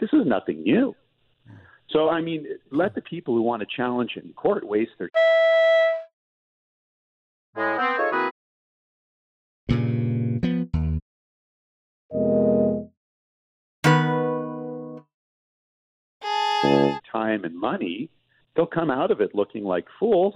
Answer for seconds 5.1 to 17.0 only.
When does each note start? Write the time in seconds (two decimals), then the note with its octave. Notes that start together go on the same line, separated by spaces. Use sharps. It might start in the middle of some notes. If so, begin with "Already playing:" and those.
5.16 E5
7.56 A2 G#3
7.78 B3 C4
7.98 D#4 F4 G#4 A4 C#5
8.12 E3 A#3 C4 F#4 G#4 B4
9.69 G2 A#2 C#3
10.43 F3 B3
10.73 D#2
12.13 F2 C3 G#3 B3 A#4 D#5
13.84 D#3 B3 B4
16.23 G#4 A5
16.64 C#2